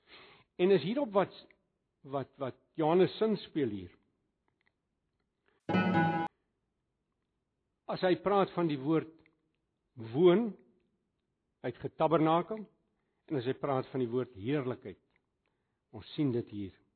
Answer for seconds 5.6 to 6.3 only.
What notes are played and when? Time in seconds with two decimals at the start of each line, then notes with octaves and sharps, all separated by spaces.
5.69 E3
5.74 F#3
5.94 E3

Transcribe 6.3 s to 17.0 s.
As hy praat van die woord woon uit getabernakel en as hy praat van die woord heerlikheid. Ons sien dit hier